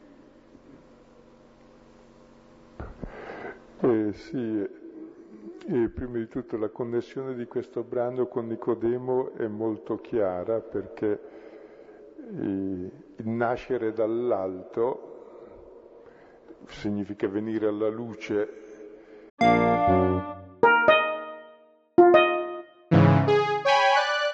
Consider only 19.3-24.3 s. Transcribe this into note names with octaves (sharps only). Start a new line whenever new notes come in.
A#1 A#3 D4 F5
F#2 F#3
A#4
D#5
F4
D#5
G#2 C#3 E3
G#4
C#5 G5 G#5 B5
D5 F#6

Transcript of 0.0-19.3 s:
sì, e prima di tutto la connessione di questo brano con Nicodemo è molto chiara perché il nascere dall'alto significa venire alla luce